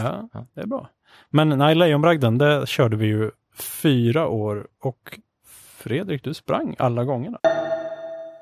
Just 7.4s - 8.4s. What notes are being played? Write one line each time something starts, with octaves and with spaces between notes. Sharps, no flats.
E5